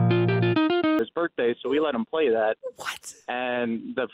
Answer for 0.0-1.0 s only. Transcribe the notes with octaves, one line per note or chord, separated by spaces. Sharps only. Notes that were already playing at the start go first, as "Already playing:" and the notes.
Already playing: A#2 F3
F4
G4
F4
D#4
F4
D#4